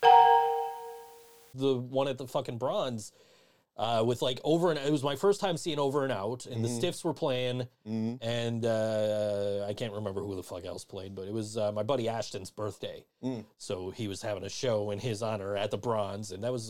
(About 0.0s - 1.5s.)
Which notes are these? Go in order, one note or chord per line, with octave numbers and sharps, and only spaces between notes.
A#4 F#5 G5 A#5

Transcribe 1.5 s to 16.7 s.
the one at the fucking Bronze. Uh, with like over and it was my first time seeing over and out, and the Stiffs were playing, and uh, I can't remember who the fuck else played, but it was uh, my buddy Ashton's birthday, so he was having a show in his honor at the Bronze, and that was